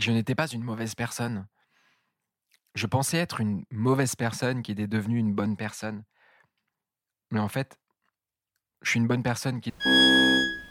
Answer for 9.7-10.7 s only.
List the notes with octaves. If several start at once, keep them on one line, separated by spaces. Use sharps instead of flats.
C2 G#6